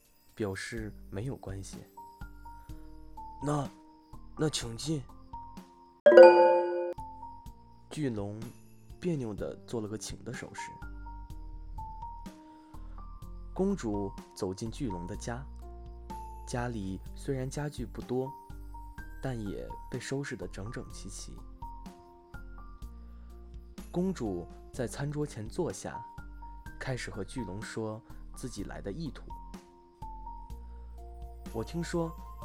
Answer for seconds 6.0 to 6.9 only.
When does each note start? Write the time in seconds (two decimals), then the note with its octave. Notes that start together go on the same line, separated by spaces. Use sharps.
6.06 D5
6.12 F4
6.17 C5
6.23 A5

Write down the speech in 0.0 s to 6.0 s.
表示没有关系。那。那请进。